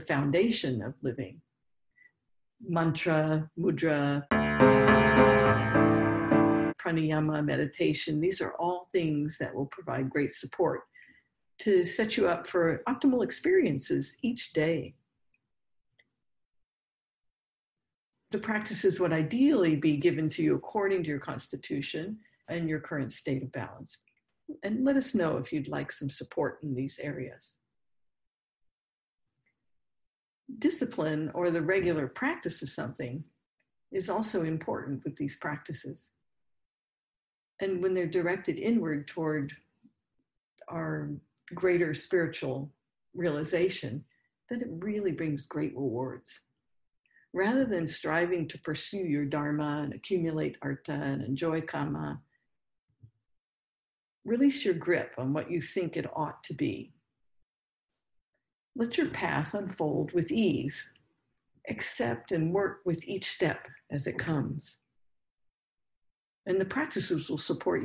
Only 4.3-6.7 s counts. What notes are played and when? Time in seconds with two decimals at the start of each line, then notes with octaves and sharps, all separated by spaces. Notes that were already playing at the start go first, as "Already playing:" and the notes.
4.31 D2
4.60 C3 G#3 C4
4.88 D2
5.16 C3 G#3 C4
5.46 A1
5.74 A2 E3 A3 D4
6.03 A1
6.31 A2 E3 A3 D4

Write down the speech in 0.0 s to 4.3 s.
foundation of living. Mantra, mudra,